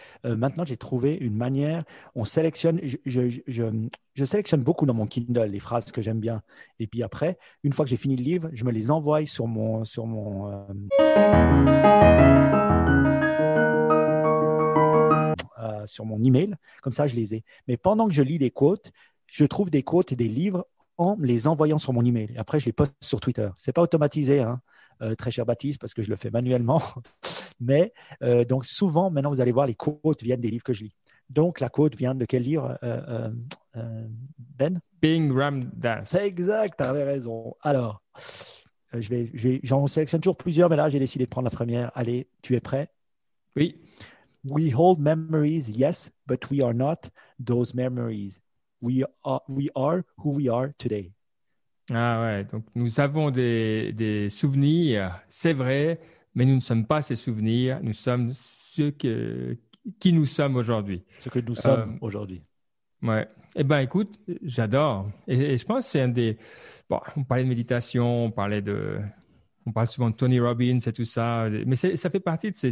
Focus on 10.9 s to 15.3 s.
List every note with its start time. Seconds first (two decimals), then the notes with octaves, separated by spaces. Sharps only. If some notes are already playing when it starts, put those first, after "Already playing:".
Already playing: C#5
10.99 D#4
11.16 G#3
11.33 E2
11.50 C#3
11.67 D#4
11.84 G#3 G#4
12.01 E2 D#5
12.18 C#3 E5
12.35 D#4
12.52 G#3 E6
12.69 E2
12.87 C#3 F#6
13.05 D#4
13.21 D#4 G#6
13.39 D#3
13.55 A#3 F#6
13.73 D#3
13.90 D#4 D#6
14.07 D#3
14.24 A#3 C#6
14.41 D#3
14.59 D#4 C#6
14.76 D#3 B5
14.93 A#3 C#6
15.10 D#3 D#6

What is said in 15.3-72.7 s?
euh, sur mon email. Comme ça, je les ai. Mais pendant que je lis des quotes, je trouve des quotes et des livres en les envoyant sur mon email. Et après, je les poste sur Twitter. C'est pas automatisé, hein, très cher Baptiste, parce que je le fais manuellement. Mais euh, donc souvent, maintenant, vous allez voir, les quotes viennent des livres que je lis. Donc la quote vient de quel livre, euh, euh, Ben? Bing Ram Das. Exact, tu avais raison. Alors, je vais, j'en sélectionne toujours plusieurs, mais là, j'ai décidé de prendre la première. Allez, tu es prêt? Oui. We hold memories, yes, but we are not those memories. We are, we are who we are today. Ah ouais, donc nous avons des, des souvenirs, c'est vrai, mais nous ne sommes pas ces souvenirs, nous sommes ceux que, qui nous sommes aujourd'hui. Ce que nous sommes euh, aujourd'hui. Ouais. Eh ben, écoute, j'adore. Et, je pense que c'est un des. Bon, on parlait de méditation, on parlait de. On parle souvent de Tony Robbins et tout ça, mais ça fait partie de ces,